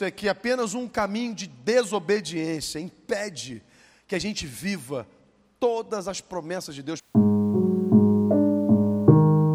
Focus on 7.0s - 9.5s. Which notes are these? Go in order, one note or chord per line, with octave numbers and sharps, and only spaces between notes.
G#2
F#3
G#2
D4
G#2
D#3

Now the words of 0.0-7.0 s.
é que apenas um caminho de desobediência impede que a gente viva todas as promessas de Deus